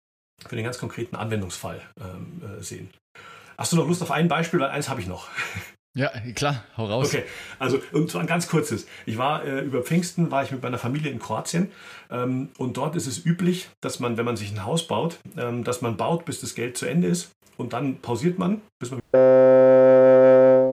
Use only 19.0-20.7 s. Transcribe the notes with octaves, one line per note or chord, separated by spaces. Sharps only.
C3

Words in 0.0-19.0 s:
für den ganz konkreten Anwendungsfall ähm, äh, sehen. Hast du noch Lust auf ein Beispiel? Weil eins habe ich noch. Ja, klar, hau raus. Okay, also und zwar ein ganz kurzes. Ich war äh, über Pfingsten, war ich mit meiner Familie in Kroatien ähm, und dort ist es üblich, dass man, wenn man sich ein Haus baut, ähm, dass man baut, bis das Geld zu Ende ist und dann pausiert man, bis man